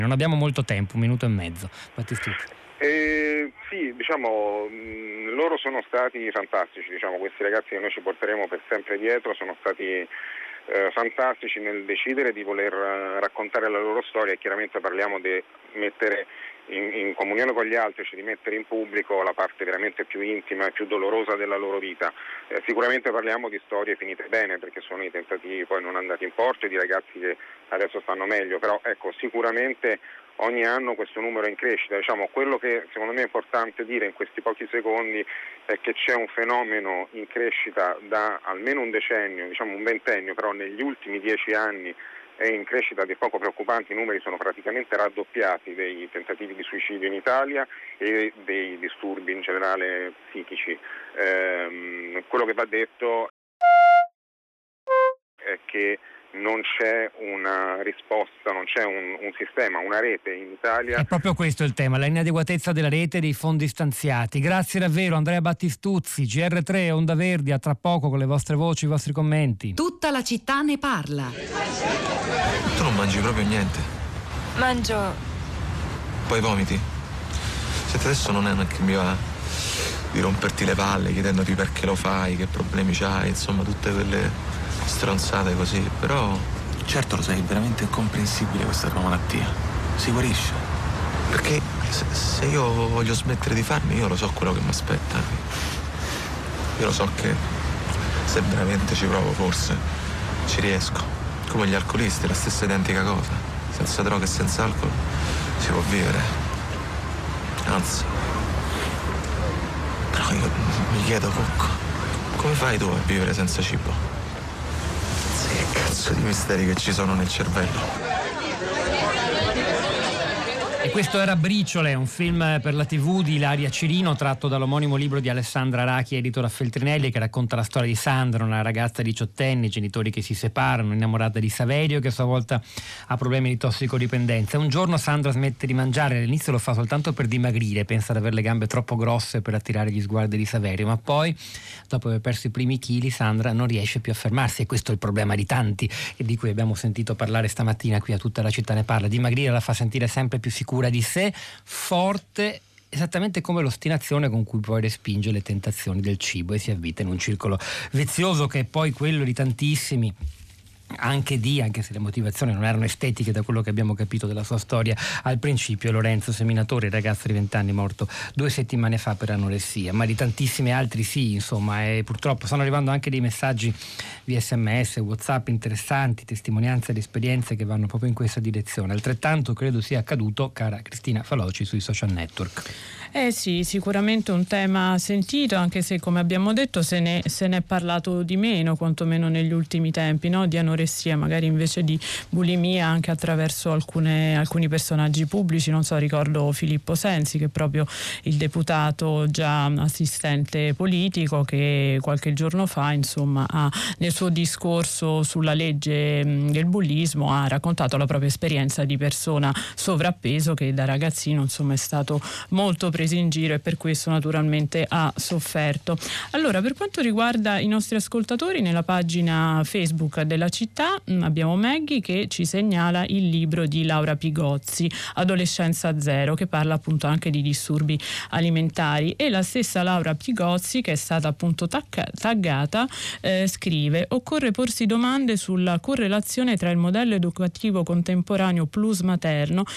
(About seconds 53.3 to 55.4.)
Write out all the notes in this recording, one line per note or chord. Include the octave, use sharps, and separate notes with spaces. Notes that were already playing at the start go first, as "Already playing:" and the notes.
F5
C5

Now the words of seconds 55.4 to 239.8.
è che non c'è una risposta, non c'è un, un, sistema, una rete in Italia. È proprio questo il tema, la inadeguatezza della rete e dei fondi stanziati. Grazie davvero Andrea Battistuzzi, GR3, Onda Verdi, a tra poco con le vostre voci, i vostri commenti. Tutta la città ne parla. Tu non mangi proprio niente. Mangio. Poi vomiti? Senti, adesso non è neanche mio va di romperti le palle chiedendoti perché lo fai, che problemi c'hai, insomma tutte quelle stronzate così, però certo lo sai, è veramente incomprensibile questa tua malattia. Si guarisce. Perché se, se io voglio smettere di farmi, io lo so quello che mi aspetta. Io lo so che se veramente ci provo forse ci riesco. Come gli alcolisti, la stessa identica cosa. Senza droga e senza alcol si può vivere. Anzi. Però io mi chiedo, Cocco, come fai tu a vivere senza cibo? Che cazzo di misteri che ci sono nel cervello? E questo era Briciole, un film per la TV di Ilaria Cirino, tratto dall'omonimo libro di Alessandra Rachi, edito da Feltrinelli, che racconta la storia di Sandra, una ragazza diciottenni, genitori che si separano, innamorata di Saverio, che a sua volta ha problemi di tossicodipendenza. Un giorno Sandra smette di mangiare, all'inizio lo fa soltanto per dimagrire, pensa di avere le gambe troppo grosse per attirare gli sguardi di Saverio, ma poi, dopo aver perso i primi chili, Sandra non riesce più a fermarsi e questo è il problema di tanti, di cui abbiamo sentito parlare stamattina qui a tutta la città ne parla. Dimagrire la fa sentire sempre più sicura cura di sé, forte esattamente come l'ostinazione con cui poi respinge le tentazioni del cibo e si avvita in un circolo vizioso che è poi quello di tantissimi anche di, anche se le motivazioni non erano estetiche da quello che abbiamo capito della sua storia al principio, Lorenzo Seminatore, ragazzo di 20 anni morto due settimane fa per anoressia, ma di tantissimi altri sì, insomma, e purtroppo stanno arrivando anche dei messaggi via sms, whatsapp interessanti, testimonianze ed esperienze che vanno proprio in questa direzione. Altrettanto credo sia accaduto, cara Cristina Faloci, sui social network. Eh sì, sicuramente un tema sentito, anche se come abbiamo detto se ne, se ne è parlato di meno, quantomeno negli ultimi tempi, no? di anoressia, magari invece di bulimia anche attraverso alcune, alcuni personaggi pubblici, non so, ricordo Filippo Sensi che è proprio il deputato già assistente politico che qualche giorno fa insomma ha, nel suo discorso sulla legge del bullismo ha raccontato la propria esperienza di persona sovrappeso che da ragazzino insomma è stato molto presi in giro e per questo naturalmente ha sofferto. Allora, per quanto riguarda i nostri ascoltatori, nella pagina Facebook della città mm, abbiamo Maggie che ci segnala il libro di Laura Pigozzi, Adolescenza Zero, che parla appunto anche di disturbi alimentari e la stessa Laura Pigozzi, che è stata appunto taggata, eh, scrive occorre porsi domande sulla correlazione tra il modello educativo contemporaneo plus materno